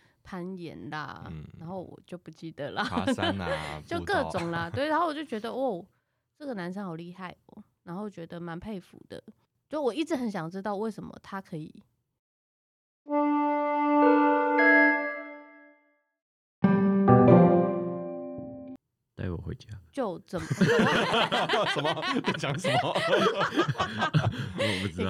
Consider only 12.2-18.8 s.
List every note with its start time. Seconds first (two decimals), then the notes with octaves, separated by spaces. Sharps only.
13.08 D4
14.02 A#4 B4
14.58 E5 G#6 C7
16.64 G3
17.08 B2 G4
17.28 F3 G3 C4 F4 D5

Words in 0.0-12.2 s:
攀岩啦，嗯、然后我就不记得啦。爬山啊， 就各种啦，对。然后我就觉得，哦，这个男生好厉害哦，然后觉得蛮佩服的。就我一直很想知道，为什么他可以